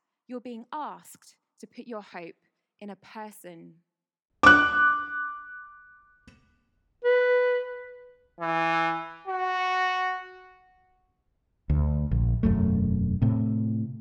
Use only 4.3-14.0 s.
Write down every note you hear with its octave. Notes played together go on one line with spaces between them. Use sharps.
D6 F#6
B4
E3
F#4
D2
A#1
E1 F#2 A3
A2 C3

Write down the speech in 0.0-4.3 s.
you're being asked to put your hope in a person.